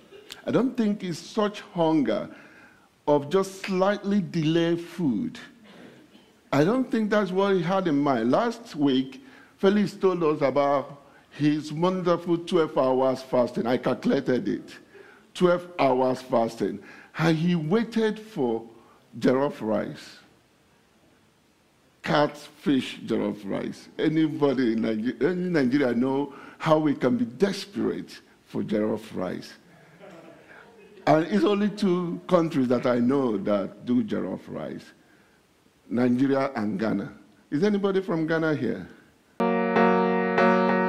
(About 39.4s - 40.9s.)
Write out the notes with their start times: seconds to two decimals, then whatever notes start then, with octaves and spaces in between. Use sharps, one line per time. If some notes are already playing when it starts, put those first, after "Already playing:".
Already playing: F#3 A#3
39.76 F#3 A#3
40.38 F#3 A#3
40.69 F#3